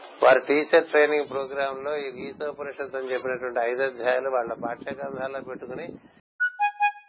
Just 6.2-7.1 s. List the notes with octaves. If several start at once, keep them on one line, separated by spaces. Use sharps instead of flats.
F#6
G#5
G#5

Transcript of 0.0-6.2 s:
వారి టీచర్ ట్రైనింగ్ ప్రోగ్రామ్లో ఈ గీతోపనిషత్ అని చెప్పినటువంటి ఐదు అధ్యాయాలు వాళ్ళ పాఠ్యగ్రంథాల్లో పెట్టుకుని